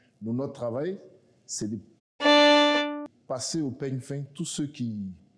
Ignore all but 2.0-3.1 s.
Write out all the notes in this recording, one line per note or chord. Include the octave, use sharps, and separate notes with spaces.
D4 D5